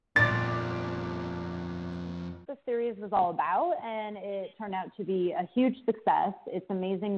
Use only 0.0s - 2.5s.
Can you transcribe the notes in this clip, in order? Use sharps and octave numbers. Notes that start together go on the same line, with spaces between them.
G1 F2 A#2 D#4 D5 D6 A6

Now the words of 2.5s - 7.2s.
the series was all about, and it turned out to be a huge success. It's amazing